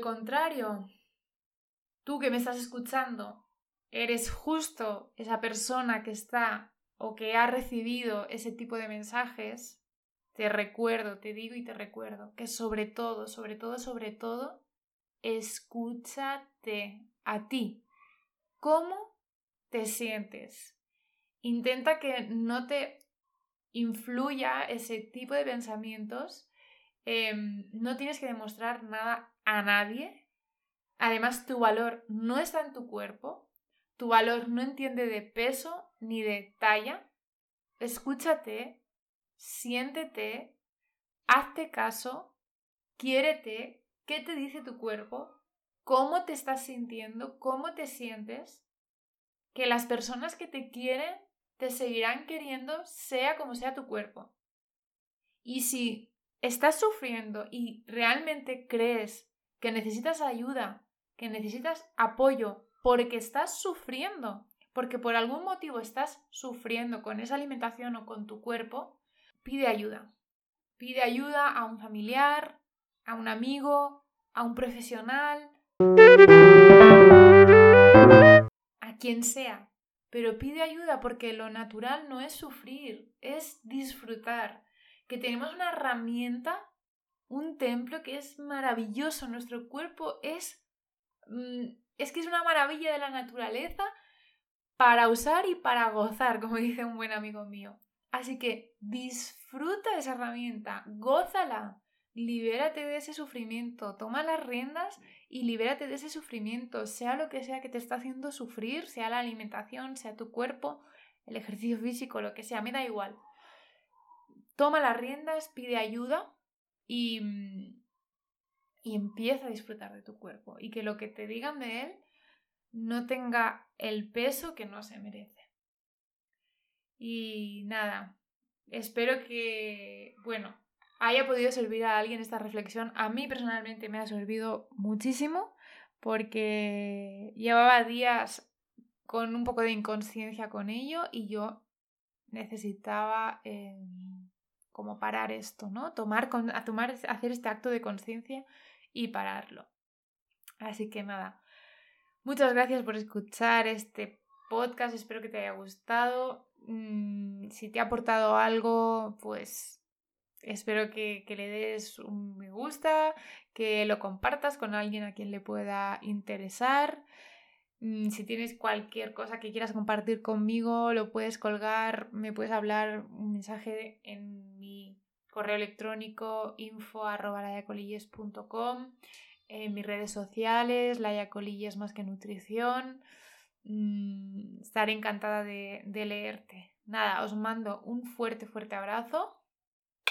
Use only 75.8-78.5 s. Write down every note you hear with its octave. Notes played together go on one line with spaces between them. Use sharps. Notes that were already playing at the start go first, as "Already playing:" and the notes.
Already playing: F#3
A4
B4
G4
E3 G4
F#3
F#3
G3
A3
G3
F#3
G2 F#4
G4
G4
A4
B4
A2 C5
B2
A2 C5
D#5